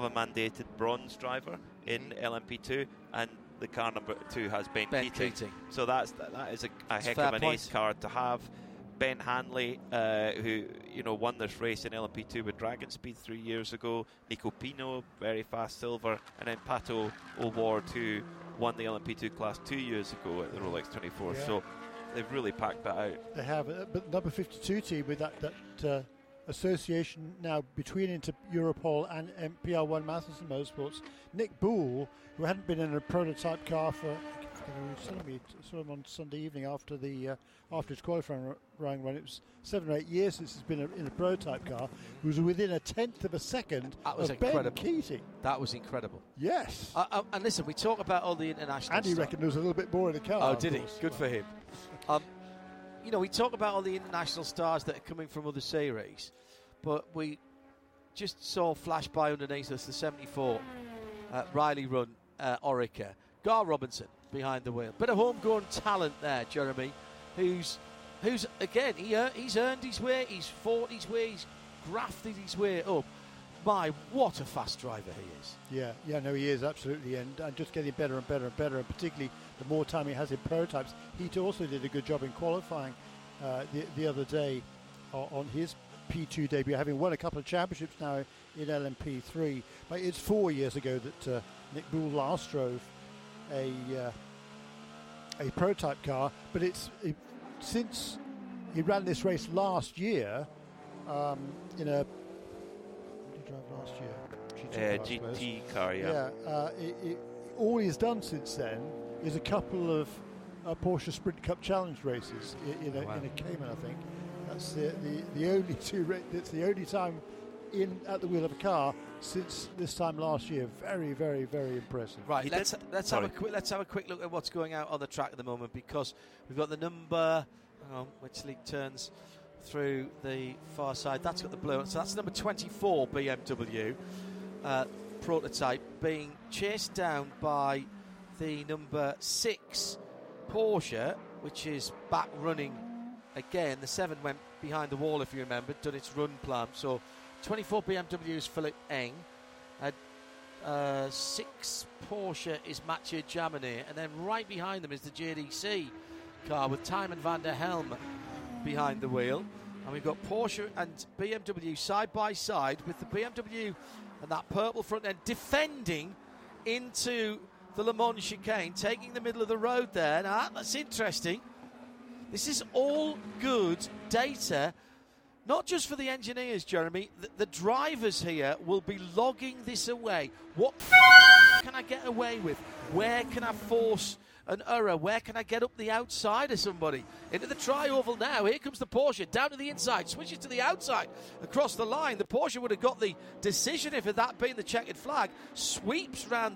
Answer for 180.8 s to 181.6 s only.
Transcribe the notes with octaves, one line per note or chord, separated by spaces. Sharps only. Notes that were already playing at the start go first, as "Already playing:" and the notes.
F#5
C6
F#6
G6